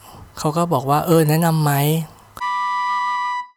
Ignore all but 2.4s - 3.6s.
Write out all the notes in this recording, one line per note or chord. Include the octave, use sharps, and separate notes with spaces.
B5 D6